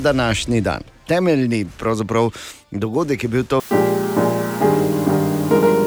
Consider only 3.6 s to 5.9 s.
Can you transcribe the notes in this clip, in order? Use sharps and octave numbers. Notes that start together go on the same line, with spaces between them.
A#1 A#2 G#3 G4
A#1 A#2 G#3
G#1 G2 D#3 G3 G#4
G#1 G2 D#3 G3
G1 G2 F3 G#3 A#4
A#4